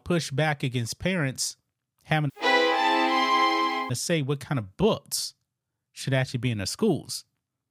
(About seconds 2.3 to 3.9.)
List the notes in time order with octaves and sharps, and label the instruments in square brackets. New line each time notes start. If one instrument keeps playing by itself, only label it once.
[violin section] C4 E4 G#4 B4
A5
C6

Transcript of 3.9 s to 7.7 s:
to say what kind of books should actually be in their schools.